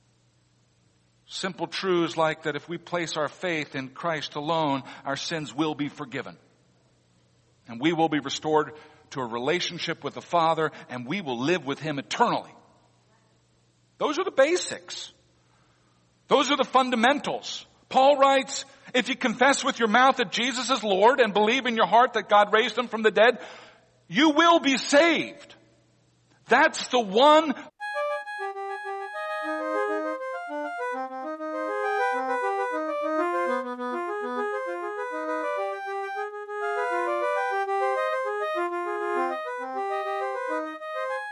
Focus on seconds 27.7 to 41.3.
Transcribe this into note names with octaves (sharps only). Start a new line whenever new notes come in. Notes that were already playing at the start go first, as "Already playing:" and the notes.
G#5
D5
G#5
G#5
G4
G4
G#5
G4
G#5
D#5
G#5
D#4
C5
G#4
D#4
C5
C5
F5
D4
F5
B4
C4
C4
D#4
D#4
C5
G#4
G5
B4
C4
B4
G4
B4
D#4
D5
D#4
F4
C5
B3
B3
B3
F4
G#4
B3
G#4
C5
F4
G#4
B4
D#4
B4
D5
G4
G5
G4
G5
G#4
G#4
G#4
F5
B4
F4
D5
B4
G5
G4
G4
C5
D#5
C5
G#4
D#5
F4
F4
G#4
F4
C4
D#5
B4
C4
G4
D#5
G4
C5
B4
D#4
D#5
D#5
C5
G#5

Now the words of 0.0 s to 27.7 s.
Simple truths like that if we place our faith in Christ alone, our sins will be forgiven. And we will be restored to a relationship with the Father and we will live with Him eternally. Those are the basics. Those are the fundamentals. Paul writes, if you confess with your mouth that Jesus is Lord and believe in your heart that God raised him from the dead, you will be saved. That's the one